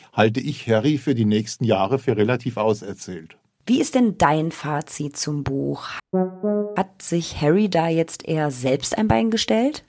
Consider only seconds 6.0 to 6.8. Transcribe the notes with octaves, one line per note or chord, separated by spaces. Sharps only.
F#3
G#3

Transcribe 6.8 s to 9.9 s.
Hat sich Harry da jetzt eher selbst ein Bein gestellt?